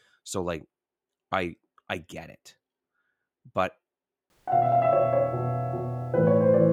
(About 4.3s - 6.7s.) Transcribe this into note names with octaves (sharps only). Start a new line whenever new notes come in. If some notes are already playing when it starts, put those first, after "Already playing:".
F#5
B2 F5
E5
F5
E5
B2 C#5
C#5
B2
B2
A2 E3 B4
C#5
C5
E3 D5